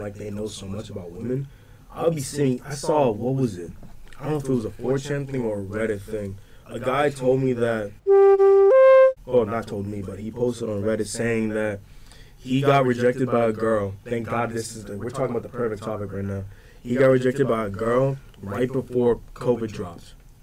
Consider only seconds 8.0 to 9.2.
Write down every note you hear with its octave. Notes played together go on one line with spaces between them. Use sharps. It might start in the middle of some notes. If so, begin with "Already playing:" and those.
G4
G4
C5